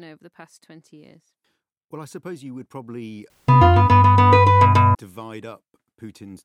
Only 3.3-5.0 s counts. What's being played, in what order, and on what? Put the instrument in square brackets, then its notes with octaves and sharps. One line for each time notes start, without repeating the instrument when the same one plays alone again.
[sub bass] C3 [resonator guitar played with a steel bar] B3
[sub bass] F2 [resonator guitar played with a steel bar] F4
[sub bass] G2 [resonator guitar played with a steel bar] B3
[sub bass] G2 [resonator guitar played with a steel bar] B3
[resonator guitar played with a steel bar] B3
B3
B4
B4
B2
B2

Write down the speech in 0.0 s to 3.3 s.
over the past 20 years? Well, I suppose you would probably